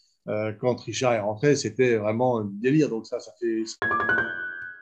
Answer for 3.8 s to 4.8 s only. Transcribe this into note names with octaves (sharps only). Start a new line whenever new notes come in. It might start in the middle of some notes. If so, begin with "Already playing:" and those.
G#6
D6
G#6
F#6
G6